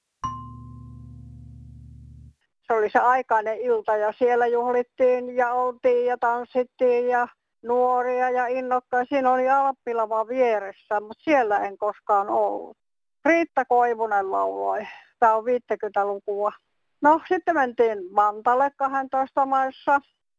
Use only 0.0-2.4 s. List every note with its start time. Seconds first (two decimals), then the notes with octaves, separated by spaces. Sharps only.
0.24 D2 A#2 B3 C6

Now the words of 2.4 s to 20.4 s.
se oli se aikainen ilta ja siellä juhlittiin ja oltiin ja tanssittiin ja nuoria ja innokkaita. Siinä oli Alppilava vieressä, mutta siellä en koskaan ollut. Riitta Koivunen lauloi. Tämä on 50-lukua. No sitten mentiin Vantalle 12 maissa.